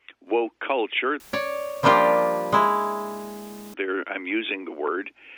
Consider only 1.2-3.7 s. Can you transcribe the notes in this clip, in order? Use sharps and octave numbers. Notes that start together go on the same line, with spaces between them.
C#5 D5
F3 G3 A#3 D4 F4 G4
G#3 E4